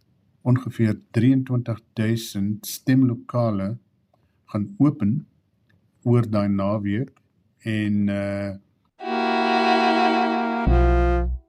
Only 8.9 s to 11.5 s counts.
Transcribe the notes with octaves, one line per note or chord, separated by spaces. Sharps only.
A#3 E4 F#4 G4
B1 F3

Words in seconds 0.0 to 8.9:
ongeveer 23000 stemlokale gaan open oor daai naweek en uh